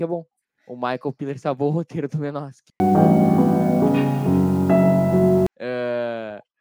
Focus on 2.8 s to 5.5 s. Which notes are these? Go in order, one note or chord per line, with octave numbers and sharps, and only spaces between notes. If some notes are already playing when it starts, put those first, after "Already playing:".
Already playing: G2 F#3 F#5
A1 G5
B3
C#3
F#2
F#1 E5
F#3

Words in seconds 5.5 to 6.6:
Uh,